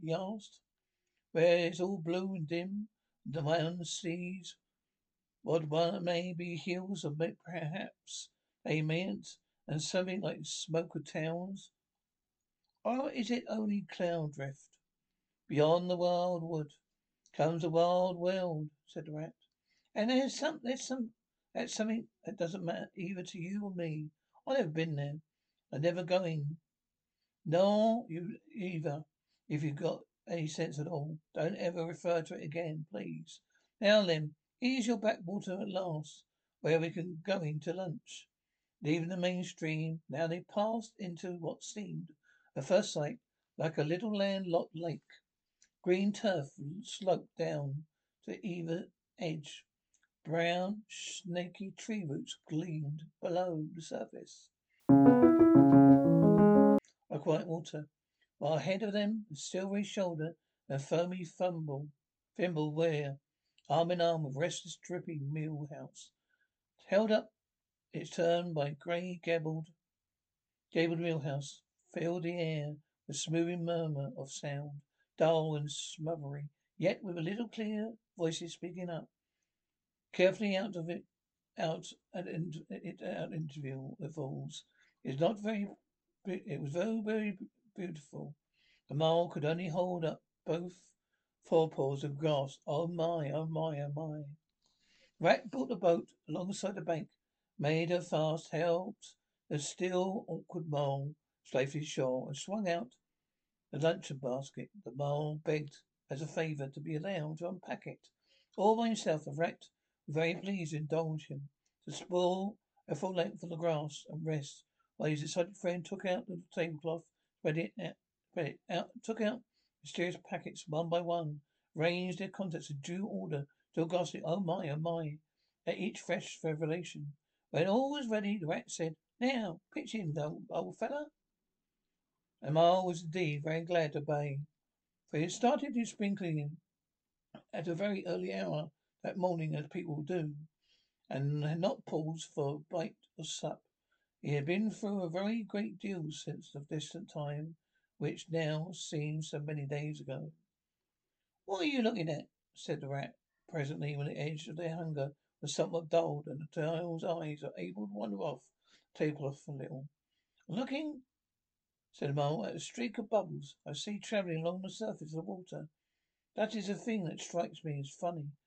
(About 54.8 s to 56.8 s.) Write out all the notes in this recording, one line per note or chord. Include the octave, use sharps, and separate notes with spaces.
C#3
B3
E4
E4
C#3
C#3
C#4
E3
G#3
G#3
C#4